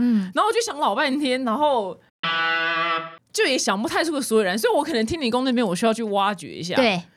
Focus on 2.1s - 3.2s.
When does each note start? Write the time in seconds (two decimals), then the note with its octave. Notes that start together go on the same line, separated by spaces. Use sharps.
2.24 E3